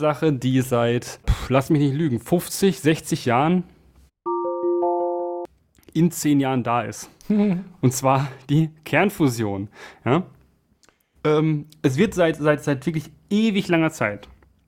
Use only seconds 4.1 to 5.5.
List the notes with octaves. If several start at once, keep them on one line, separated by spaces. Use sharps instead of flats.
F4 A#5 D6
C5
F4
C5 F5 A5
C5
C5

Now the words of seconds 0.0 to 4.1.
Sache, die seit, pff, lass mich nicht lügen, 50, 60 Jahren